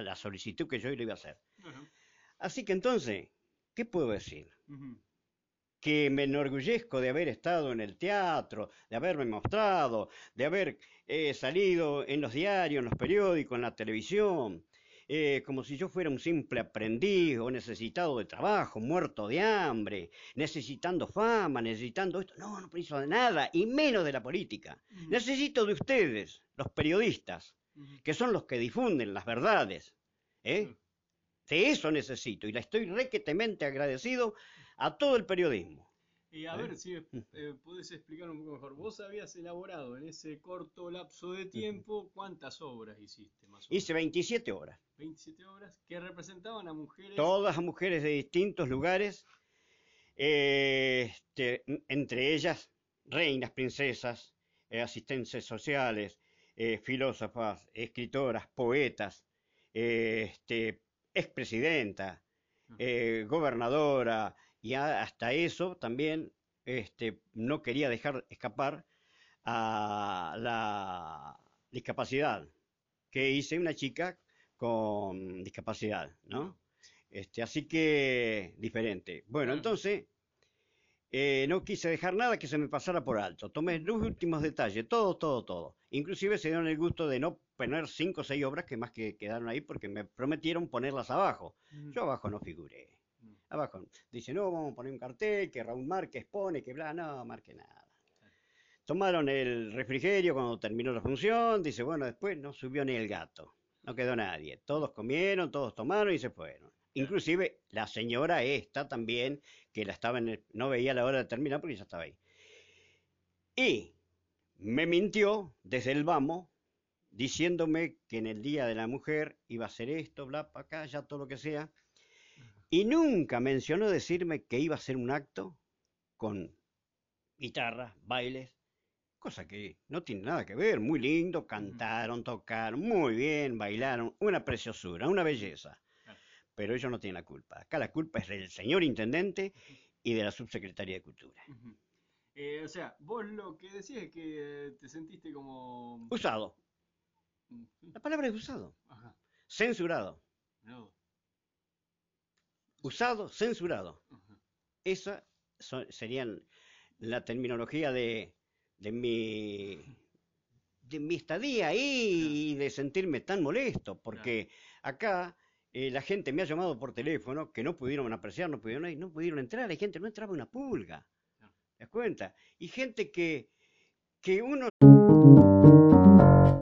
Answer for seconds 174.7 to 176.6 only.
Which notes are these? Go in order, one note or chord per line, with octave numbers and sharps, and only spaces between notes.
C#3 G#3
D#3
C#3
G2
D3 D#3
F#2
G3
F#1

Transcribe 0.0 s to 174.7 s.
la solicitud que yo le iba a hacer. Así que entonces, ¿qué puedo decir? Que me enorgullezco de haber estado en el teatro, de haberme mostrado, de haber eh, salido en los diarios, en los periódicos, en la televisión, eh, como si yo fuera un simple aprendiz o necesitado de trabajo, muerto de hambre, necesitando fama, necesitando esto. No, no preciso de nada, y menos de la política. Necesito de ustedes, los periodistas, que son los que difunden las verdades. ¿eh? De eso necesito y la estoy requetemente agradecido a todo el periodismo. Y a ¿Eh? ver si eh, puedes explicar un poco mejor. Vos habías elaborado en ese corto lapso de tiempo, ¿cuántas obras hiciste más Hice 27 horas. 27 obras que representaban a mujeres. Todas mujeres de distintos lugares, este, entre ellas reinas, princesas, asistentes sociales, eh, filósofas, escritoras, poetas, eh, este, expresidenta, eh, gobernadora, y hasta eso también este, no quería dejar escapar a la discapacidad, que hice una chica con discapacidad, ¿no? Este, así que diferente. Bueno, entonces eh, no quise dejar nada que se me pasara por alto. Tomé los últimos detalles, todo, todo, todo. Inclusive se dieron el gusto de no poner cinco o seis obras que más que quedaron ahí porque me prometieron ponerlas abajo. Mm. Yo abajo no figuré. Mm. Abajo dice, no, vamos a poner un cartel que Raúl Márquez pone, que bla, no, marque nada. Tomaron el refrigerio cuando terminó la función, dice, bueno, después no subió ni el gato, no quedó nadie. Todos comieron, todos tomaron y se fueron. Inclusive la señora esta también, que la estaba en no veía la hora de terminar porque ya estaba ahí. Y me mintió desde el vamos, diciéndome que en el Día de la Mujer iba a hacer esto, bla, para acá, ya todo lo que sea. Y nunca mencionó decirme que iba a hacer un acto con guitarras, bailes, cosa que no tiene nada que ver, muy lindo, cantaron, tocaron, muy bien, bailaron, una preciosura, una belleza pero ellos no tienen la culpa. Acá la culpa es del señor intendente y de la subsecretaría de Cultura. Eh, o sea, vos lo que decís es que te sentiste como... Usado. La palabra es usado. Censurado. Usado, censurado. Esa serían la terminología de, de mi de mi estadía ahí y de sentirme tan molesto, porque acá eh, la gente me ha llamado por teléfono que no pudieron apreciar, no pudieron no pudieron entrar, hay gente no entraba una pulga. ¿Te das cuenta? Y gente que, que uno